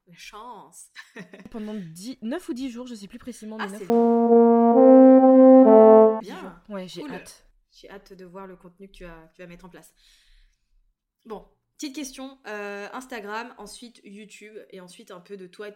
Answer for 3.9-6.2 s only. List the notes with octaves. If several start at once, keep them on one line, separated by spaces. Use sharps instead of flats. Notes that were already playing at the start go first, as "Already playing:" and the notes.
Already playing: A#3
A#3
C4
C4
A3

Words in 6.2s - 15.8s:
bien. jours. Ouais, j'ai hâte. J'ai hâte de voir le contenu que tu vas, tu vas mettre en place. Bon, Petite question, euh, Instagram, ensuite YouTube et ensuite un peu de toi et de